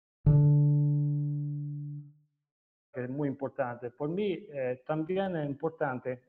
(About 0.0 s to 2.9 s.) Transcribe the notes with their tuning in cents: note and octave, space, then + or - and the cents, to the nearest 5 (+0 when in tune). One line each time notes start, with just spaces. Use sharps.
D3 -10